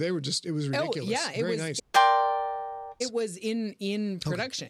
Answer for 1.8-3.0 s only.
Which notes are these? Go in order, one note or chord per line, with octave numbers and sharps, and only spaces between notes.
A#4 D5 G5 C6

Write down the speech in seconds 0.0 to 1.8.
They were just it was ridiculous. Oh yeah, it very was nice.